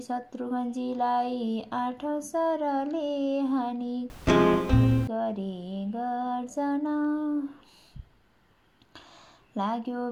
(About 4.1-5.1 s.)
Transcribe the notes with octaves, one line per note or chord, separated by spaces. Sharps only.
C3 F3 G3 G#3
A#2 E3 C4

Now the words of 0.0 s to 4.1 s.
शत्रुघ्नजीलाई आठ सरले हानि